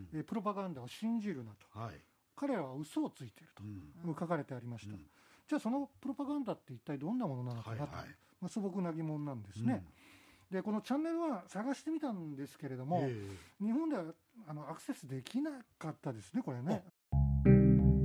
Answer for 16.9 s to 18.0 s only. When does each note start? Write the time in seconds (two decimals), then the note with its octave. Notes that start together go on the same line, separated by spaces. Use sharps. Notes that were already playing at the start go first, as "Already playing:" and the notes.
17.12 C#2
17.45 C3 D#3 G3
17.79 C#2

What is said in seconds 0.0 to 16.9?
えープロパガンダを信じるなと。はい、彼らは嘘をついていると、うん。書かれてありました、じゃあそのプロパガンダって一体どんなものなのかなと、はいはい。まあ、素朴な疑問なんですね、でこのチャンネルは探してみたんですけれども、え日本ではあのアクセスできなかったですねこれね。